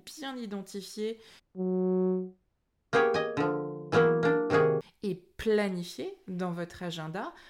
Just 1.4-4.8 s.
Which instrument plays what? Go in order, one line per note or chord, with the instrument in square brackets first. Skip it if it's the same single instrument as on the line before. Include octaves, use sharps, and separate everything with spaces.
[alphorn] F#3
[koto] A#3 B3 G4 G#4 C#5
D#5 G#5
D3 F3
E3 F#3 A#3 B3 E4
A#3 D4
C3 D#3 A#3 F#4 G#4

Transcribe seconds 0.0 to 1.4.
bien identifié